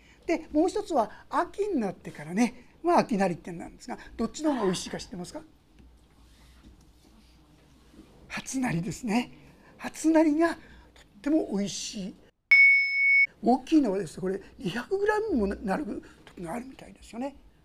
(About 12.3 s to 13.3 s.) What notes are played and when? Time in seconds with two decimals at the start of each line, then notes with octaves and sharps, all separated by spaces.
12.51 C#7